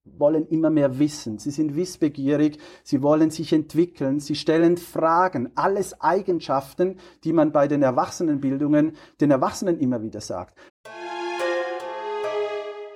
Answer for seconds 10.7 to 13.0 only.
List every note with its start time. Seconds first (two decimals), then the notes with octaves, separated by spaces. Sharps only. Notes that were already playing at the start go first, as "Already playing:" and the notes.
10.85 A3 F4 G#5
11.39 F#4 C5 D5
11.80 A3 G#4
12.24 D#4 D5 E5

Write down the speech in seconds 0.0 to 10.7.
wollen immer mehr wissen, sie sind wissbegierig, sie wollen sich entwickeln, sie stellen Fragen, alles Eigenschaften, die man bei den Erwachsenenbildungen den Erwachsenen immer wieder sagt.